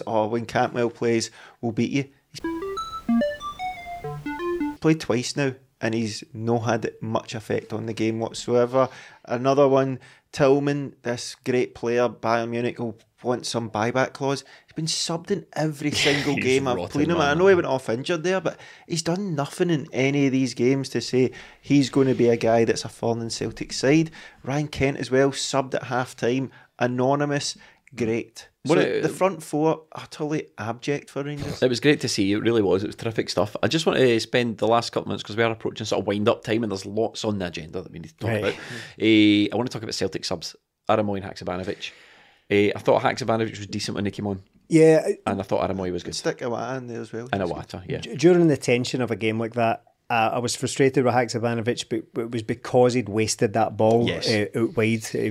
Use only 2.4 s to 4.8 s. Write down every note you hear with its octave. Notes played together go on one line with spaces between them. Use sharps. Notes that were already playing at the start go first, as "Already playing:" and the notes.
E4
G4
E6
A#3
D5
D6
F#5
F5
D3
D4
F4
D4